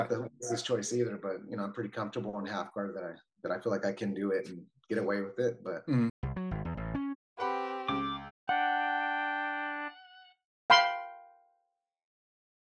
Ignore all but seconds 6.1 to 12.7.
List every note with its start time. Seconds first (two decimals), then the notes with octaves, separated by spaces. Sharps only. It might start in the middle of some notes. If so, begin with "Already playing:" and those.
6.23 C2
6.36 F#3
6.51 G#1
6.65 E2
6.77 A1
6.95 C#4
7.39 C4 G4 B4 F#5 B5
7.88 C#2 D6
8.49 D4 F#5 G5
10.70 F5 G5 B5 C6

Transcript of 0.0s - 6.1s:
not the easiest choice either, but you know, I'm pretty comfortable in half guard that I that I feel like I can do it and get away with it, but mm.